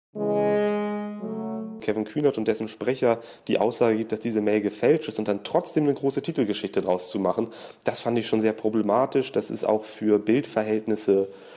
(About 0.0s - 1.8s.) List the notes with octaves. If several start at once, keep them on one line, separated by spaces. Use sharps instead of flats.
C#3 E3 G#3
C#3 F#3 A3